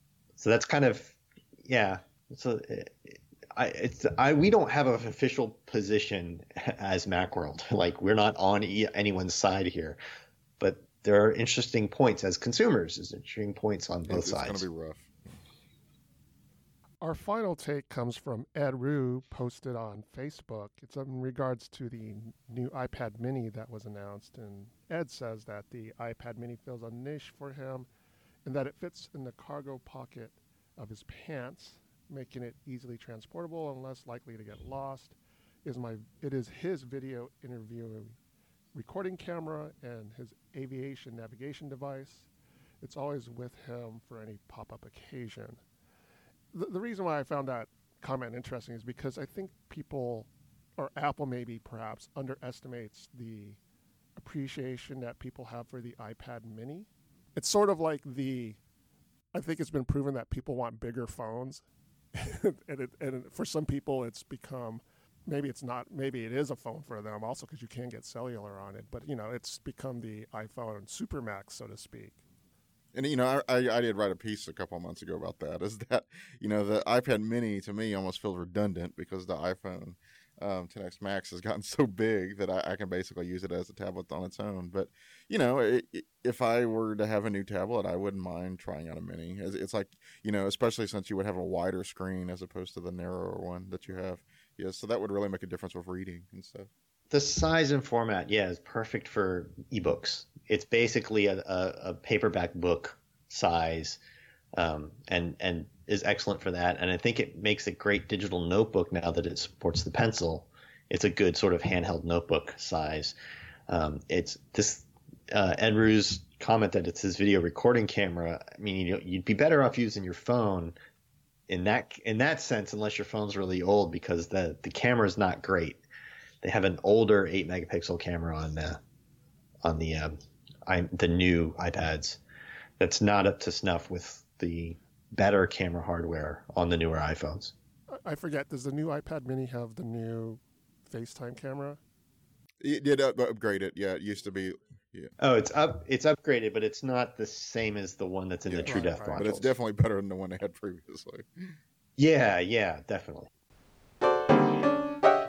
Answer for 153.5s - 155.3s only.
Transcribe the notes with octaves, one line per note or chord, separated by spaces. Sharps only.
F#4 A4 C5 D5
D3 D#3 G3 A#3 C4
C#4 D4
G4 C#5 D#5 E5 F#5 G5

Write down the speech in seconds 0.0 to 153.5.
so that's kind of yeah. So uh, I it's I we don't have an official position as MacWorld. Like we're not on anyone's side here, but there are interesting points as consumers. There's interesting points on both it's, sides. It's going to be rough. Our final take comes from Ed Rue, posted on Facebook. It's in regards to the new iPad Mini that was announced, and Ed says that the iPad Mini fills a niche for him and that it fits in the cargo pocket of his pants, making it easily transportable and less likely to get lost. Is my it is his video interview recording camera and his aviation navigation device. It's always with him for any pop-up occasion. The, the reason why I found that comment interesting is because I think people, or Apple maybe perhaps, underestimates the appreciation that people have for the iPad Mini it's sort of like the I think it's been proven that people want bigger phones, and, it, and for some people it's become maybe it's not maybe it is a phone for them also because you can get cellular on it, but you know it's become the iPhone Super Max so to speak. And you know, I, I did write a piece a couple months ago about that. Is that you know the iPad Mini to me almost feels redundant because the iPhone um, XS Max has gotten so big that I, I, can basically use it as a tablet on its own. But you know, it, it, if I were to have a new tablet, I wouldn't mind trying out a Mini. It's, it's, like you know, especially since you would have a wider screen as opposed to the narrower one that you have. Yeah, so that would really make a difference with reading and stuff. The size and format, yeah, is perfect for ebooks. It's basically a, a, a paperback book size, um, and and is excellent for that. And I think it makes a great digital notebook now that it supports the pencil. It's a good sort of handheld notebook size. Um, it's this uh, Ed comment that it's his video recording camera. I mean, you know, you'd be better off using your phone in that in that sense, unless your phone's really old, because the the camera is not great. They have an older eight megapixel camera on the on the um, I, the new iPads that's not up to snuff with the better camera hardware on the newer iPhones. I forget. Does the new iPad Mini have the new FaceTime camera? It did up, upgrade it. Yeah, it used to be. Yeah. Oh, it's up. It's upgraded, but it's not the same as the one that's in yeah, the TrueDepth right, right. But it's definitely better than the one they had previously. Yeah, yeah, definitely.